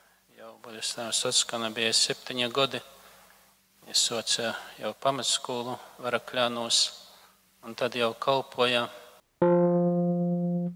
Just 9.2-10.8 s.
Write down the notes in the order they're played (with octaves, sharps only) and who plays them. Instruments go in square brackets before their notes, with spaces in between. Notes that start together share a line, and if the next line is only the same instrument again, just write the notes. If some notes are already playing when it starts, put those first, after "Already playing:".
[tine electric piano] F3